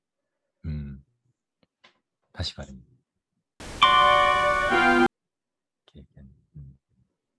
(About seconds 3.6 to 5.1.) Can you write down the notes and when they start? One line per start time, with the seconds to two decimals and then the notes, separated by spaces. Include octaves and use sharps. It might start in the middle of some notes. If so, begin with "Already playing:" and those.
3.83 F#4 D5 C6 D6
4.71 B3 F4 G5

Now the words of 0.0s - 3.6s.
うん。確かに。